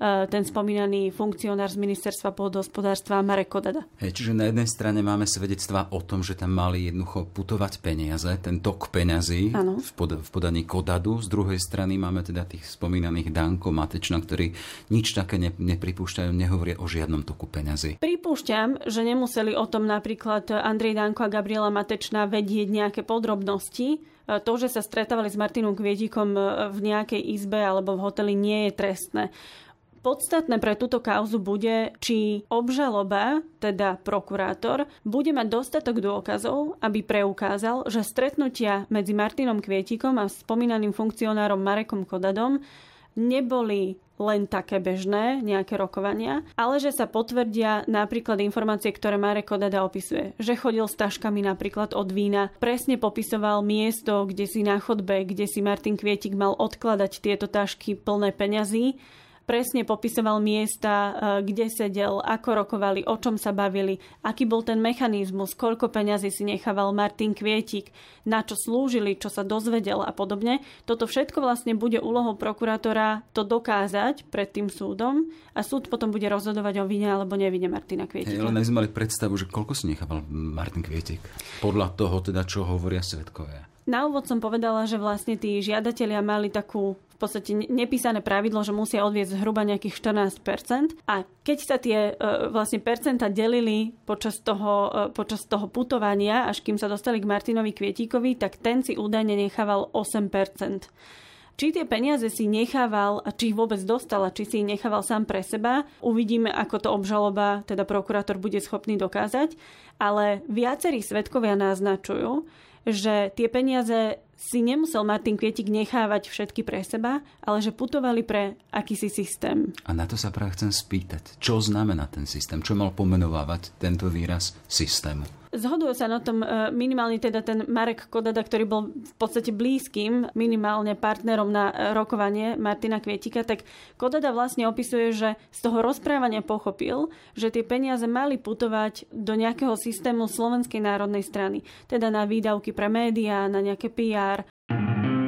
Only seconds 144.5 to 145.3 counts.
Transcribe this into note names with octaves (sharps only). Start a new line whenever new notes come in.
A#2
G#2
A#2
G#2
C3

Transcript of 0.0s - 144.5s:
ten spomínaný funkcionár z ministerstva pôdohospodárstva Marek Kodada. Hej, čiže na jednej strane máme svedectva o tom, že tam mali jednoducho putovať peniaze, ten tok peňazí v, pod, v podaní Kodadu. Z druhej strany máme teda tých spomínaných Danko, Matečna, ktorí nič také ne, nepripúšťajú, nehovoria o žiadnom toku peňazí. Pripúšťam, že nemuseli o tom napríklad Andrej Danko a Gabriela Matečna vedieť nejaké podrobnosti. E, to, že sa stretávali s Martinom Kvietikom e, v nejakej izbe alebo v hoteli, nie je trestné. Podstatné pre túto kauzu bude, či obžaloba, teda prokurátor, bude mať dostatok dôkazov, aby preukázal, že stretnutia medzi Martinom Kvietikom a spomínaným funkcionárom Marekom Kodadom neboli len také bežné nejaké rokovania, ale že sa potvrdia napríklad informácie, ktoré Marek Kodada opisuje. Že chodil s taškami napríklad od vína, presne popisoval miesto, kde si na chodbe, kde si Martin Kvietik mal odkladať tieto tašky plné peňazí presne popisoval miesta, e, kde sedel, ako rokovali, o čom sa bavili, aký bol ten mechanizmus, koľko peňazí si nechával Martin Kvietik, na čo slúžili, čo sa dozvedel a podobne. Toto všetko vlastne bude úlohou prokurátora to dokázať pred tým súdom a súd potom bude rozhodovať o vine alebo nevine Martina Kvietika. Hey, ale sme mali predstavu, že koľko si nechával Martin Kvietik? Podľa toho teda, čo hovoria svetkovia. Na úvod som povedala, že vlastne tí žiadatelia mali takú v podstate nepísané pravidlo, že musia odviesť zhruba nejakých 14%. A keď sa tie e, vlastne percenta delili počas toho, e, počas toho putovania, až kým sa dostali k Martinovi Kvietíkovi, tak ten si údajne nechával 8%. Či tie peniaze si nechával či ich vôbec dostal a či si ich nechával sám pre seba, uvidíme, ako to obžaloba, teda prokurátor bude schopný dokázať. Ale viacerí svetkovia naznačujú, že tie peniaze si nemusel Martin Kvietik nechávať všetky pre seba, ale že putovali pre akýsi systém. A na to sa práve chcem spýtať. Čo znamená ten systém? Čo mal pomenovávať tento výraz systému? Zhodujú sa na tom e, minimálne teda ten Marek Kodada, ktorý bol v podstate blízkym minimálne partnerom na e, rokovanie Martina Kvietika, tak Kodada vlastne opisuje, že z toho rozprávania pochopil, že tie peniaze mali putovať do nejakého systému Slovenskej národnej strany, teda na výdavky pre médiá, na nejaké PR